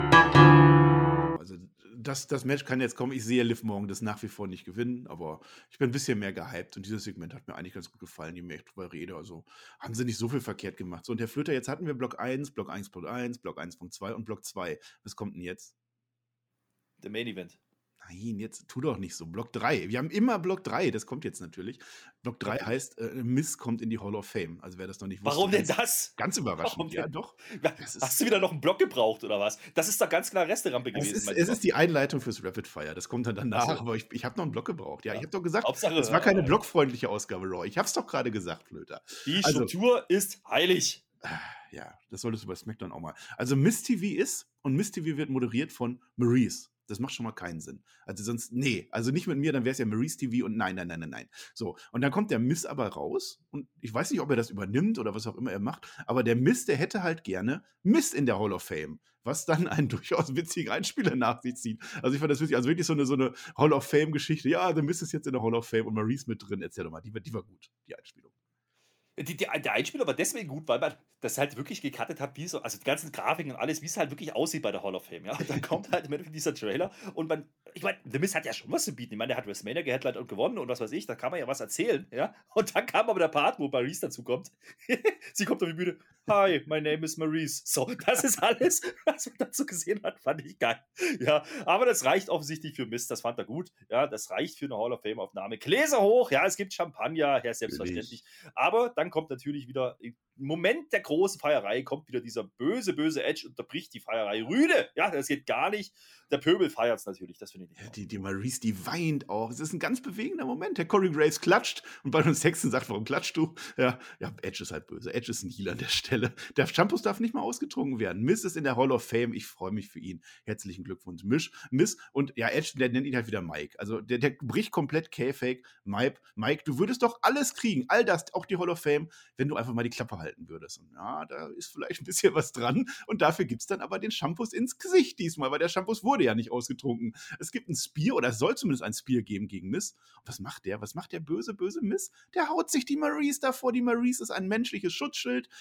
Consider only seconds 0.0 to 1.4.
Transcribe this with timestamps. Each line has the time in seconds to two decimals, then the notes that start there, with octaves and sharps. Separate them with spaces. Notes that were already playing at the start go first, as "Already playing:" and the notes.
Already playing: D2 D3 F3
0.12 E3
0.34 D2 D3 E3 F3